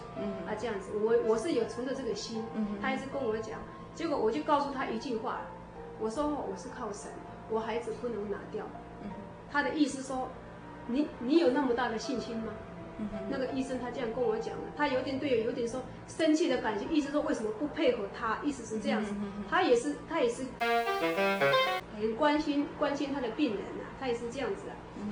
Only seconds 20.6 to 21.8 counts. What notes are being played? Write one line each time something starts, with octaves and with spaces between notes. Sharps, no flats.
A#3
G4
E3
G3
C#3
C5
F#4